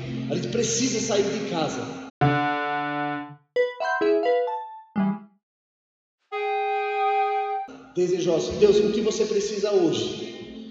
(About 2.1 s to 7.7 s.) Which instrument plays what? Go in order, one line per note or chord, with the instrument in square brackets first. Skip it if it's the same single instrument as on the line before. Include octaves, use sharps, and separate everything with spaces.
[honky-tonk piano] D3
[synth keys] B4
E5 F#5 B5 C6 G6
E4 G#4 E5
B4 F5
A5
E3 G3 G#3
[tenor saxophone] G#4 [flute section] G5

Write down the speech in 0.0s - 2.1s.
A gente precisa sair de casa